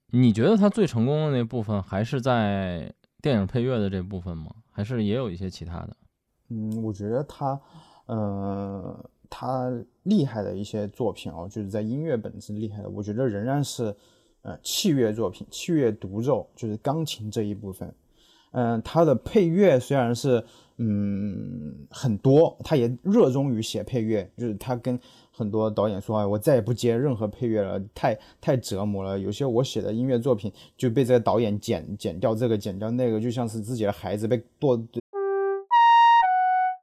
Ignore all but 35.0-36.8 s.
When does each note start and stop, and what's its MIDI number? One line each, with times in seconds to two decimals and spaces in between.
35.15 35.58 67
35.72 36.22 82
36.23 36.72 78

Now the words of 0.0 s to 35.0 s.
你觉得他最成功的那部分还是在电影配乐的这部分吗？还是也有一些其他的？嗯，我觉得他，呃，他厉害的一些作品哦，就是在音乐本身厉害的，我觉得仍然是呃器乐作品，器乐独奏，就是钢琴这一部分。嗯，它的配乐虽然是嗯很多，他也热衷于写配乐，就是他跟。很多导演说：“啊，我再也不接任何配乐了，太太折磨了。有些我写的音乐作品就被这个导演剪剪掉，这个剪掉那个，就像是自己的孩子被剁，